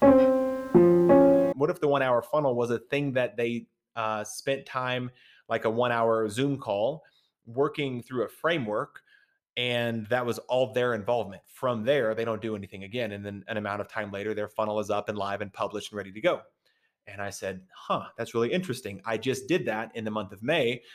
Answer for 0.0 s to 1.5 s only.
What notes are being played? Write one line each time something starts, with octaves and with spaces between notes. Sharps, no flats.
C#4
C4
F3
C#4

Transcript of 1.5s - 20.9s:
What if the one hour funnel was a thing that they uh, spent time like a one hour Zoom call working through a framework? and that was all their involvement. From there, they don't do anything again. And then an amount of time later, their funnel is up and live and published and ready to go And I said, huh, that's really interesting. I just did that in the month of May.